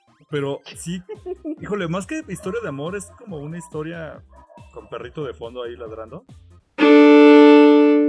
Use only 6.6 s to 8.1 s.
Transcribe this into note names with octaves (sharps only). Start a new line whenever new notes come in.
D4 A4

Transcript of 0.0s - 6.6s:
Pero sí, híjole, más que historia de amor, es como una historia con perrito de fondo ahí ladrando.